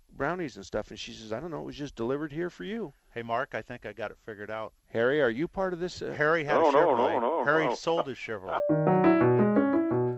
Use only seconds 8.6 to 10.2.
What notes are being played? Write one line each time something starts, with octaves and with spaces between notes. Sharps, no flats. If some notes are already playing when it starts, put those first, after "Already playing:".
Already playing: D5
D#3
F#3
E4
B2
G#3
C#4
E4
B2